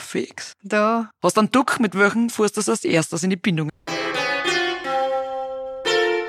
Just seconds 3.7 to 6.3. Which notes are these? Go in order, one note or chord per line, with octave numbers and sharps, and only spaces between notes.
E2 C3 E4
B3 C#4
F4 F#4
C4
F4 A4 A#4